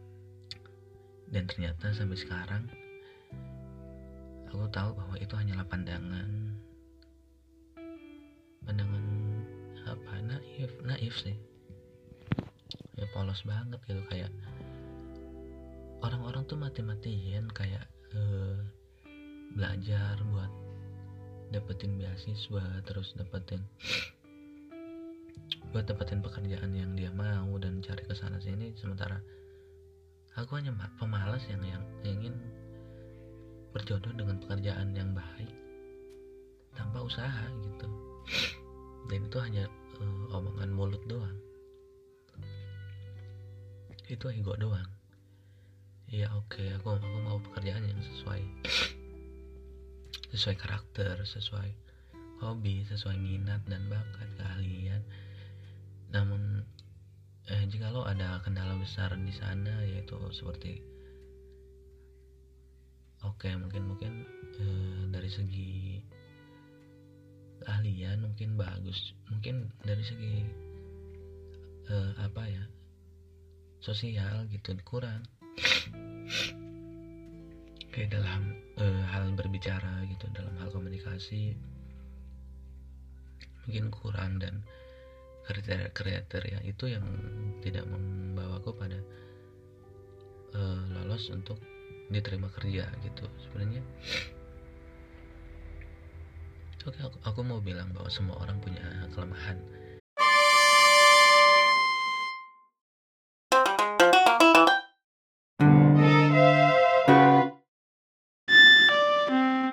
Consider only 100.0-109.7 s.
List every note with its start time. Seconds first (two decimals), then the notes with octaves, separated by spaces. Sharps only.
100.20 D5 C6
103.52 C4
103.66 G3
103.79 G#3
104.00 F3
104.13 F#4
104.26 A#3
104.40 E4
104.55 E3
104.67 G5
105.61 C2 F2 B2 D3
105.99 A4 A#4 D#5
106.33 C5 E5 F5
107.08 C#3 F4 F#4 B4
108.51 A6
108.91 D5
109.31 C4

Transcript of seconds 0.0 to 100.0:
Dan ternyata sampai sekarang aku tahu bahwa itu hanyalah pandangan pandangan apa naif naif sih. Ya polos banget gitu kayak orang-orang tuh mati-matian kayak uh, belajar buat dapetin beasiswa terus dapetin buat dapetin pekerjaan yang dia mau dan cari ke sana sini. Sementara aku hanya pemalas yang yang ingin berjodoh dengan pekerjaan yang baik tanpa usaha gitu. Dan itu hanya uh, omongan mulut doang. Itu ego doang. Ya oke okay, aku aku mau pekerjaan yang sesuai sesuai karakter sesuai hobi sesuai minat dan bakat keahlian. Namun eh, jika lo ada kendala besar di sana yaitu seperti oke okay, mungkin mungkin eh, dari segi keahlian mungkin bagus. Mungkin dari segi eh, apa ya sosial gitu kurang kayak dalam uh, hal berbicara gitu dalam hal komunikasi. Mungkin kurang dan kriteria kriteria itu yang tidak membawaku pada uh, lolos untuk diterima kerja gitu sebenarnya. Oke aku, aku mau bilang bahwa semua orang punya kelemahan.